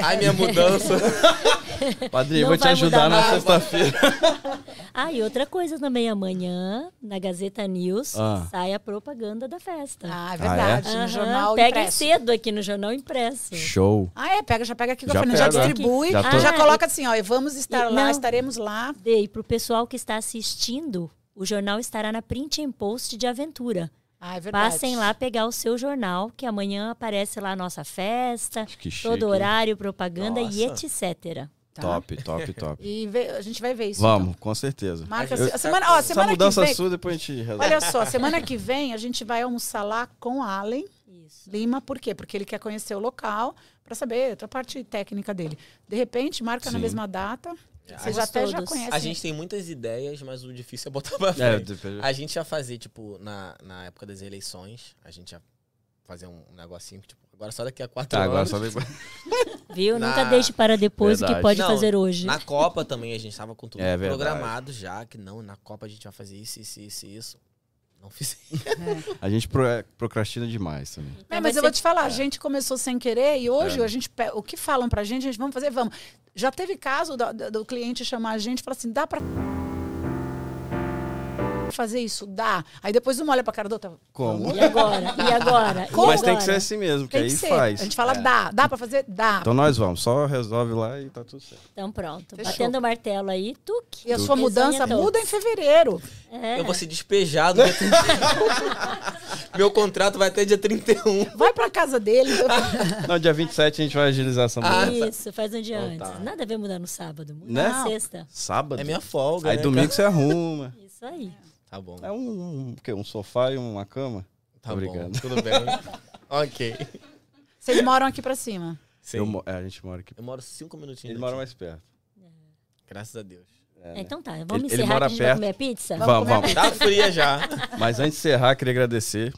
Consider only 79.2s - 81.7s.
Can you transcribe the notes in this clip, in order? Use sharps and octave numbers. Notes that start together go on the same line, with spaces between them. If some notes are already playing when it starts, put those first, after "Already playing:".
Already playing: F1 E2 C3 E3 G3 C4 E4
F1 E2 C3 E3 G3
C2 C3 F3
C2 C3 F3
B1 B2 G3 B3 D4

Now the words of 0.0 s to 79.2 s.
Ai, minha mudança. Padrinho, Não vou te ajudar na sexta-feira. Ah, e outra coisa também, amanhã, na Gazeta News, Ah. sai a propaganda da festa. Ah, é verdade. Aham, No jornal Peguem cedo aqui no jornal impresso. Show. Ah, é, pega, já pega aqui com a Já Fernanda, já distribui, Já já, tô- coloca assim, ó, e vamos estar E lá, não. estaremos lá. Dei para o pessoal que está assistindo, o jornal estará na print and post de aventura. Ah, é verdade. Passem lá pegar o seu jornal, que amanhã aparece lá a nossa festa, Que todo horário, propaganda e Nossa. etc. Tá? Top, top, top. E vê- a gente vai ver isso. Vamos, com certeza. então. Marca, Eu- a semana, ó, Essa semana que mudança vem, sua, depois a gente resolve. olha só, semana que vem a gente vai almoçar lá com o Allen Isso. Lima, por quê? Porque ele quer conhecer o local para saber outra parte técnica dele. De repente, marca na Sim. mesma data. É, Vocês Vamos até já todos. conhecem. A gente tem muitas ideias, mas o difícil é botar pra É, frente. depois- A gente ia fazer, tipo, na, na época das eleições, a gente ia fazer um, negocinho que, tipo, agora só daqui a quatro Tá, agora anos. só depois. Viu? Na- Nunca deixe para depois o que Verdade. pode Não, fazer hoje. Na Copa também a gente tava com tudo É verdade. programado já, que não, na Copa a gente vai fazer isso, isso, isso, isso. Não fiz. A gente pro- é, procrastina demais também. É, mas eu vou te falar, a gente começou sem querer e hoje É. a gente o que falam pra gente, a gente vamos fazer, vamos. Já teve caso do, do- do cliente chamar a gente e falar assim: dá pra